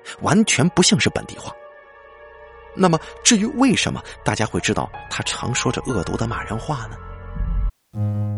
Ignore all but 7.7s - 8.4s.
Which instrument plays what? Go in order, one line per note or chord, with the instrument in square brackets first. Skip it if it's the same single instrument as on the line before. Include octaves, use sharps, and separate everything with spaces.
[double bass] G#2